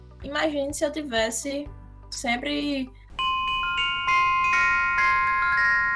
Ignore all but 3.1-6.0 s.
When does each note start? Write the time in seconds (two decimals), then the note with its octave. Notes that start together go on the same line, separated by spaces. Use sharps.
3.19 C6 D#7 F#7
3.48 D#7 F#7
3.63 F6
3.77 C#7 F7
4.07 C6 C7 D#7
4.44 D#7
4.53 F6 A#6 C#7
4.98 C6 G#6 C7
5.27 G#6
5.42 F6
5.52 G#6
5.57 A#6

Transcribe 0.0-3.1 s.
Imagine se eu tivesse sempre